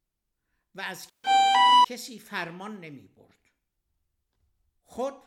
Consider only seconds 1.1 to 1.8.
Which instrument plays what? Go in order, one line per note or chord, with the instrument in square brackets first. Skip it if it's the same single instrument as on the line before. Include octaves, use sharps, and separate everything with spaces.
[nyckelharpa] G5
B5